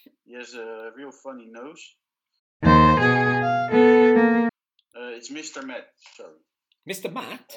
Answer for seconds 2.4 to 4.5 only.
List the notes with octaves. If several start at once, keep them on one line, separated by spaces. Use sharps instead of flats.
D#2 C5
B2 G#4
F5
B3 A4
A#3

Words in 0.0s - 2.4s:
he has a real funny nose.